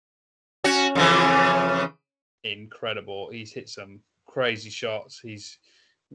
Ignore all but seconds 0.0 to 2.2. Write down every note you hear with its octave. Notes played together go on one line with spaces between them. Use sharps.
C#4 F#4
F2 C#3 E3